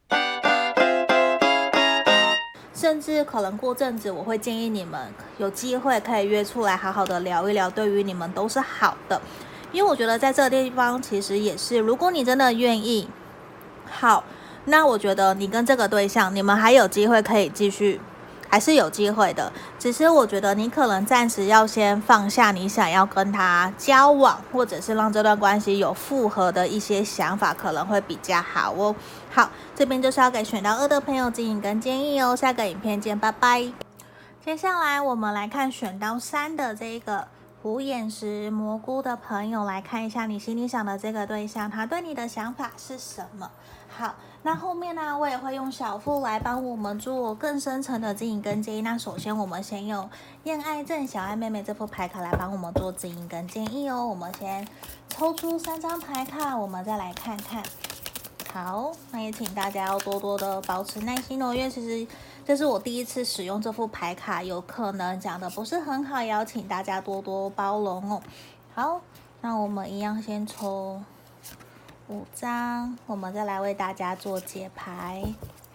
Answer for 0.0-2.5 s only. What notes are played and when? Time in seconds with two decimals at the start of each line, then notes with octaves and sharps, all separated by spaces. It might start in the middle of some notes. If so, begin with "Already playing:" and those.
0.11 B3 D4 G4 F#5
0.44 B3 D4 G4 F5
0.77 C4 F4 G#4 C5 E5
1.09 C4 F4 G#4 C5 E5
1.41 C#4 E4 G#4 F5
1.73 C#4 E4 G#4 A#5
2.07 F3 G#3 C4 A#5